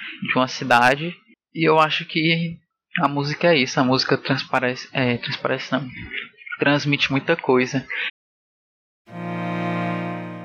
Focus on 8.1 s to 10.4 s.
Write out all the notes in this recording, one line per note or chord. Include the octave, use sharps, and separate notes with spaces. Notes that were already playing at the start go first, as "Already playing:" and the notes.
A#2 F3 D#4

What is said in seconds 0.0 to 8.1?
de uma cidade, e eu acho que a música é isso, a música transparece, é, transparece não, transmite muita coisa,